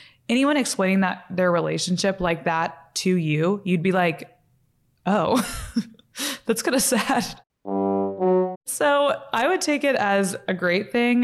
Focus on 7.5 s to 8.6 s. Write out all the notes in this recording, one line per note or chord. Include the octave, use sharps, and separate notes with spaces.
G2
F#3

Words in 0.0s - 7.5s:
anyone explaining that their relationship like that to you, you'd be like, oh, that's kind of sad.